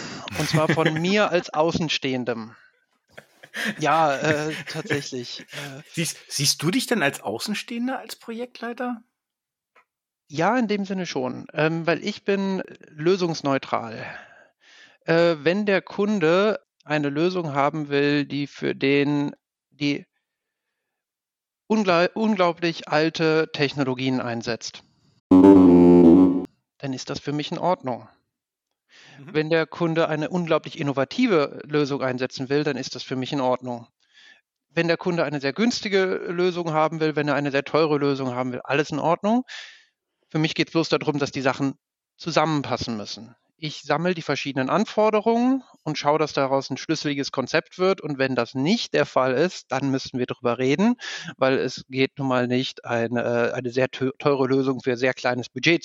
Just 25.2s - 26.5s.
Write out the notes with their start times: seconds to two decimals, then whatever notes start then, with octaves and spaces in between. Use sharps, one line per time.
25.31 F#2
25.43 G2
25.55 F#2
25.67 F2
26.03 E2
26.14 F#2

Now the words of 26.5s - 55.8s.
dann ist das für mich in Ordnung. Mhm. Wenn der Kunde eine unglaublich innovative Lösung einsetzen will, dann ist das für mich in Ordnung. Wenn der Kunde eine sehr günstige Lösung haben will, wenn er eine sehr teure Lösung haben will, alles in Ordnung. Für mich geht es bloß darum, dass die Sachen zusammenpassen müssen. Ich sammle die verschiedenen Anforderungen und schaue, dass daraus ein schlüsseliges Konzept wird. Und wenn das nicht der Fall ist, dann müssen wir darüber reden, weil es geht nun mal nicht, eine, eine sehr teure Lösung für sehr kleines Budget